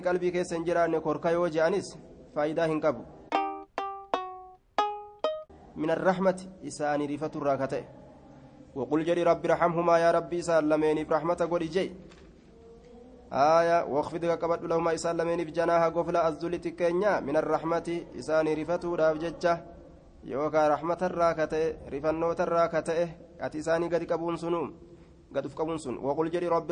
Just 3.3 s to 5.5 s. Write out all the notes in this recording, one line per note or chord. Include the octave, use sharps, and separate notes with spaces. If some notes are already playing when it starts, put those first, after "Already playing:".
D#4 G4
G4
F#4
G#4
D#5